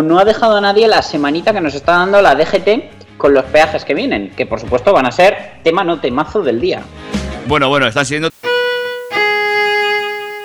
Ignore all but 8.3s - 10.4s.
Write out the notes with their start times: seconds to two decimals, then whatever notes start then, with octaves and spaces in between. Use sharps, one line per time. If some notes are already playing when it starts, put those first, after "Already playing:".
8.44 B4
9.11 G#4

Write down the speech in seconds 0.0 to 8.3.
no ha dejado a nadie la semanita que nos está dando la DGT con los peajes que vienen, que por supuesto van a ser tema no temazo del día. Bueno, bueno, están siendo